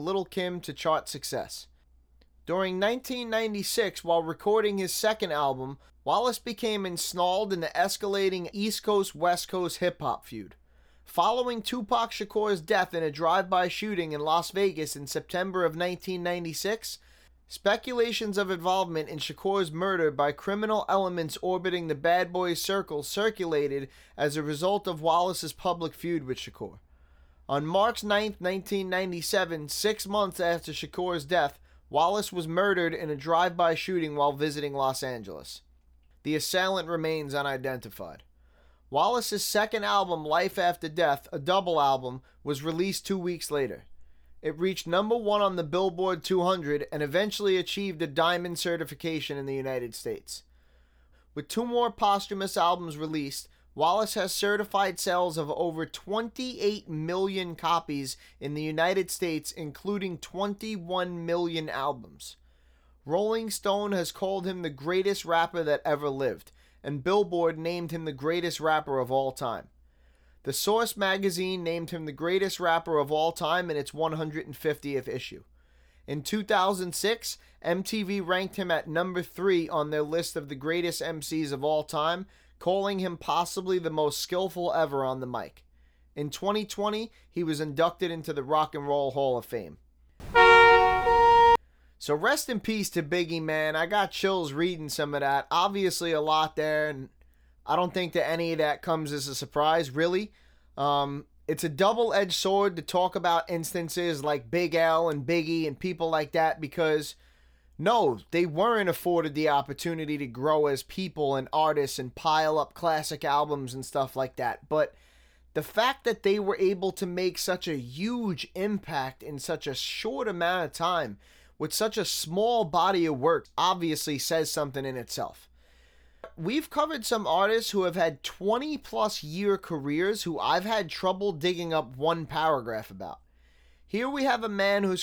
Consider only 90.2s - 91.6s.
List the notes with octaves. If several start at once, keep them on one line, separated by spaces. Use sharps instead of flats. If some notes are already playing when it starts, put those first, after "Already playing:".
F#4 A#4
F#4
A#4